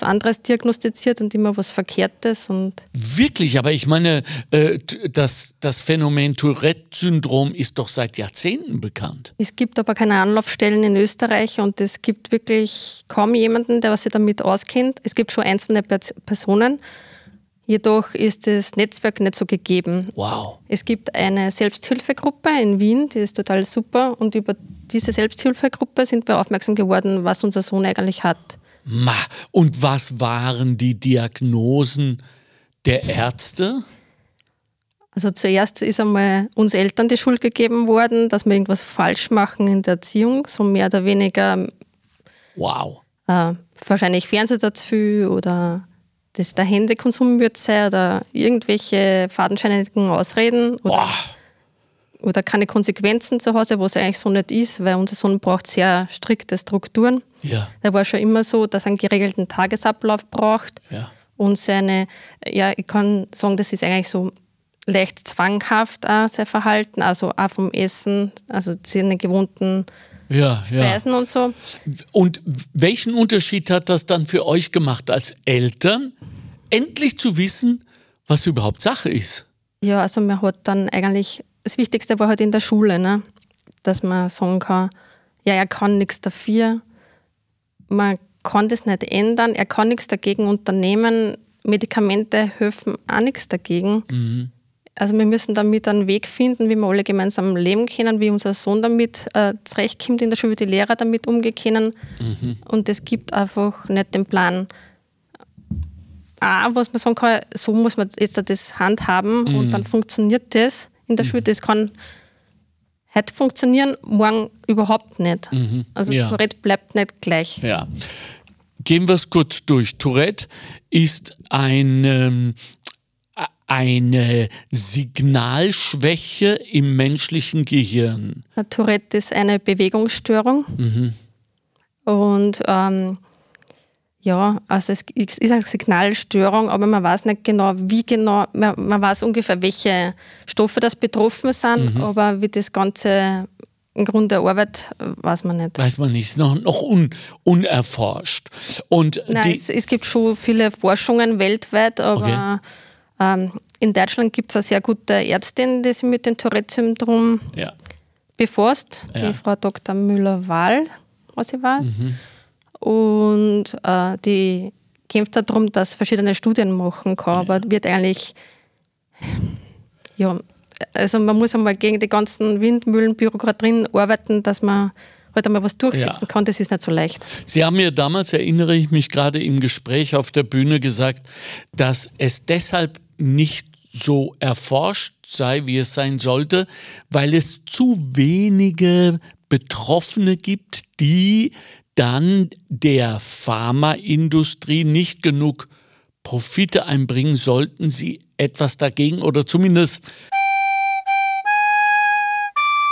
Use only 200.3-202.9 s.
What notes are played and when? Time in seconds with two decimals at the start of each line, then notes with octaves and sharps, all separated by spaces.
200.32 G5
201.06 G5
201.45 G#5
202.56 D6